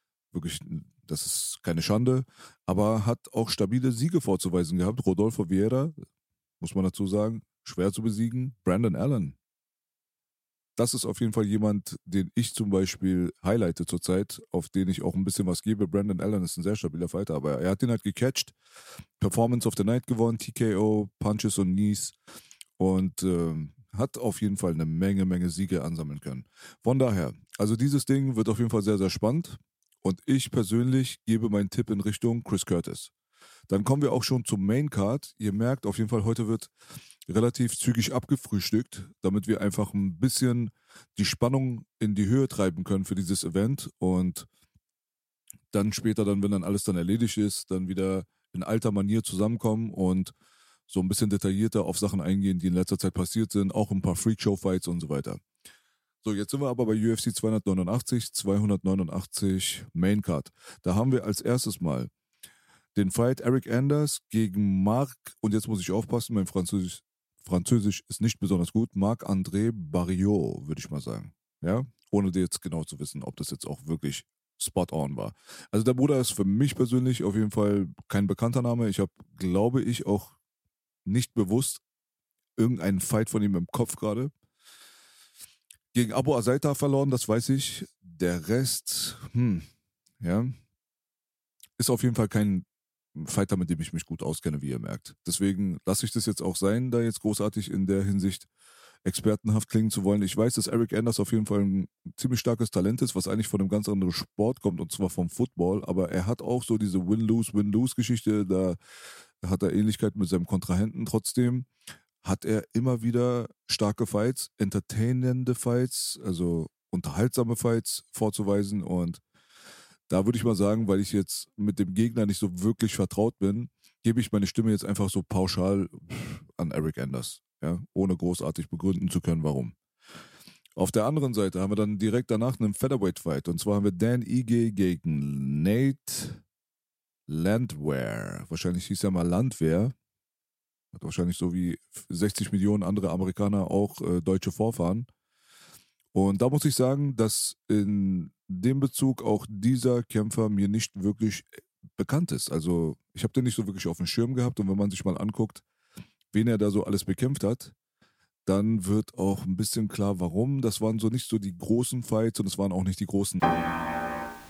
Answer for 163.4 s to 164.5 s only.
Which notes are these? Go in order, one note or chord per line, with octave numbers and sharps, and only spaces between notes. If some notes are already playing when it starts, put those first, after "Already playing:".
A#1 E2 G5